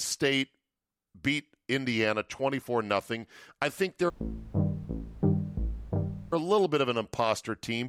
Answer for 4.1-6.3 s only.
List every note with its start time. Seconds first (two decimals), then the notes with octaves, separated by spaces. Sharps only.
4.20 A1
4.54 G2 D#3 G3
4.89 A1
5.23 G2 D#3 G3
5.57 A1
5.92 G2 D#3 G3